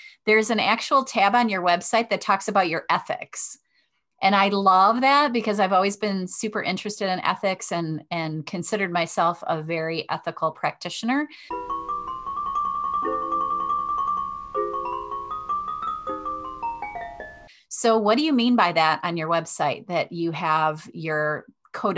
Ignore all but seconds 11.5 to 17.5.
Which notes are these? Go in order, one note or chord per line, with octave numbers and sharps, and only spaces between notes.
E4 G4 B4 B5
C#6
D6
C6
C#6
D6
C#6
D6
C#6
D6
C#6
D6
C#4 E4 A4 C5 C#6
D6
C#6
D6
C#6
D6
C#6
D6
C#6
D6
C#6
D6
C#6
F4 G#4 C5 D6
C#6
B5
C6
C#6
D#6
D6
D#6
E6
D#6
D#4 G4 C5 D#6
D6
C6
A#5
G#5
F5
E5
D#5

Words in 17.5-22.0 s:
So, what do you mean by that on your website that you have your code